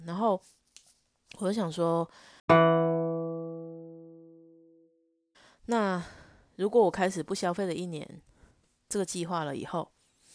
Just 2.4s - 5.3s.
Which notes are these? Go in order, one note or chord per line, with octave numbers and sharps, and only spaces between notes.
E3 F#5